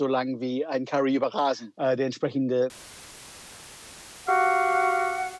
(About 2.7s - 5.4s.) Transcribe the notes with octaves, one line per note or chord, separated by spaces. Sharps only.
F#4 G4 F5 F#5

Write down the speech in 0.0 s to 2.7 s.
so lang wie ein Curry über Rasen. Äh, der entsprechende